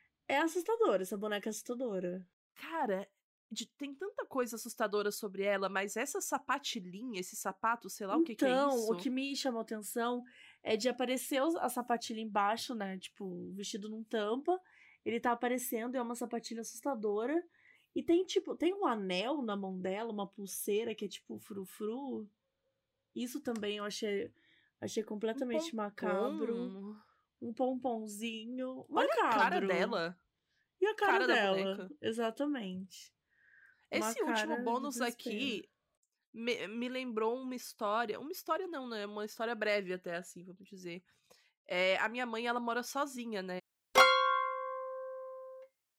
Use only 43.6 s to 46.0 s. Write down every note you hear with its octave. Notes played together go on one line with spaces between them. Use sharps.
C5 C#6 F6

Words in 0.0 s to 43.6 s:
é assustadora, essa boneca é assustadora. Cara, de- tem tanta coisa assustadora sobre ela, mas essa sapatilhinha, esse sapato, sei lá o que, que é então, isso. o que me chamou atenção é de aparecer a sapatilha embaixo, né? Tipo, o vestido não tampa. Ele tá aparecendo, é uma sapatilha assustadora. E tem, tipo, tem um anel na mão dela, uma pulseira que é tipo frufru. Isso também eu achei, achei completamente macabro. Pompom. Um pomponzinho. Olha a cara macabro. dela. E a cara, Cara dela. Exatamente. Esse Uma último bônus aqui me, me lembrou uma história. Uma história não, né? Uma história breve até, assim, vamos dizer. É, a minha mãe, ela mora sozinha, né?